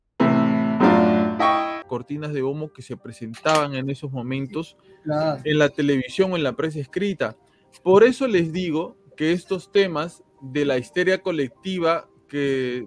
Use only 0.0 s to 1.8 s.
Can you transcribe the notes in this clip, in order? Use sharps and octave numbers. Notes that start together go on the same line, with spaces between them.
A2 C3 E3
F#2 A2 F#3 D4 F4
E4 D#5 G5 C#6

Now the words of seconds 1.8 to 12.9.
cortinas de humo que se presentaban en esos momentos Claro. en la televisión o en la prensa escrita. Por eso les digo que estos temas de la histeria colectiva que